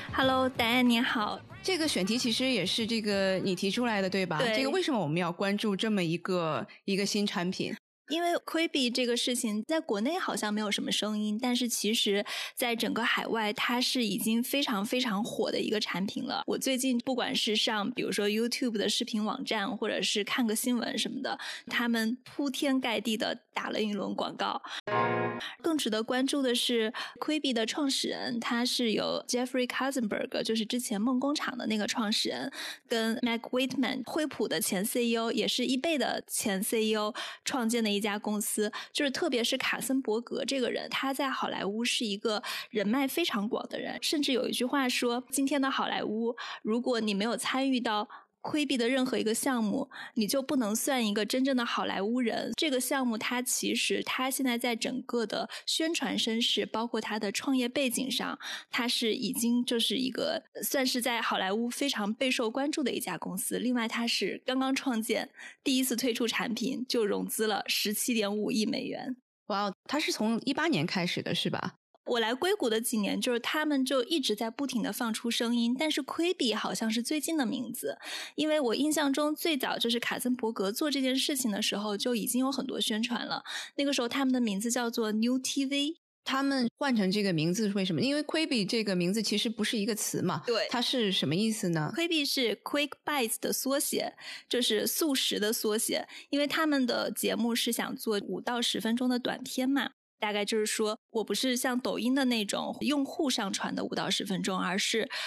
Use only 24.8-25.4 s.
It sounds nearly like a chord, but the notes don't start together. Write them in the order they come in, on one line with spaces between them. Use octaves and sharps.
G#3 A#2 B3 F3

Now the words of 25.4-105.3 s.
更值得关注的是 Quibi 的创始人，他是由 Jeffrey Katzenberg，就是之前梦工厂的那个创始人，跟 Mac Whitman 惠普的前 CEO，也是易贝的前 CEO 创建的一家公司。就是特别是卡森伯格这个人，他在好莱坞是一个人脉非常广的人，甚至有一句话说：今天的好莱坞，如果你没有参与到。规避的任何一个项目，你就不能算一个真正的好莱坞人。这个项目它其实它现在在整个的宣传声势，包括它的创业背景上，它是已经就是一个算是在好莱坞非常备受关注的一家公司。另外，它是刚刚创建，第一次推出产品就融资了十七点五亿美元。哇哦，它是从一八年开始的，是吧？我来硅谷的几年，就是他们就一直在不停的放出声音，但是 Quibi 好像是最近的名字，因为我印象中最早就是卡森伯格做这件事情的时候就已经有很多宣传了，那个时候他们的名字叫做 New TV。他们换成这个名字是为什么？因为 Quibi 这个名字其实不是一个词嘛，对它是什么意思呢？Quibi 是 Quick Bites 的缩写，就是速食的缩写，因为他们的节目是想做五到十分钟的短片嘛。大概就是说，我不是像抖音的那种用户上传的五到十分钟，而是